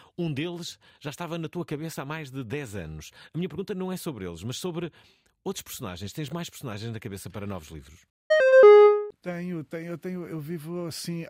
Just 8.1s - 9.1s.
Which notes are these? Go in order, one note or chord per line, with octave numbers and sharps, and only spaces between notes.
D#5
C5
C5
G#4